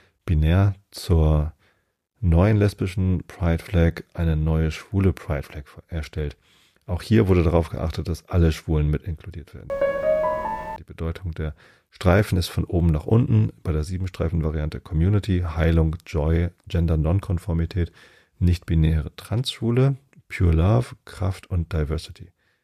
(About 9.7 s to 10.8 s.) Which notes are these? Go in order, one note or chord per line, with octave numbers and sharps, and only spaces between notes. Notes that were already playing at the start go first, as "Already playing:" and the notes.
Already playing: C#5
C#5
D#5
B5
A5